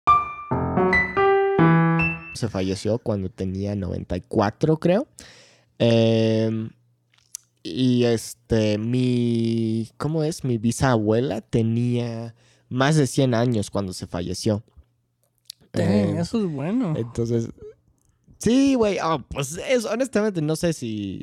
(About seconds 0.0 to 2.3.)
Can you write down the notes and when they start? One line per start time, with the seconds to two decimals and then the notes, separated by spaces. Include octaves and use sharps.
0.07 D6
0.51 F1
0.77 F#3
0.93 B6
1.17 G4
1.59 E3
1.99 E7